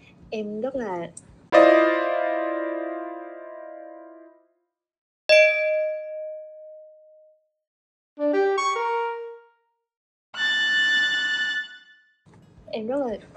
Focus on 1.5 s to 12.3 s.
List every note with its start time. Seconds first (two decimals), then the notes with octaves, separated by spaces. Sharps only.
1.52 E4 F4 C5 D5 D#5
5.29 D#5 D7
8.19 D4
8.33 G4
8.57 C#6
8.76 A#4
10.36 F#6 A6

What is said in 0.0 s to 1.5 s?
em rất là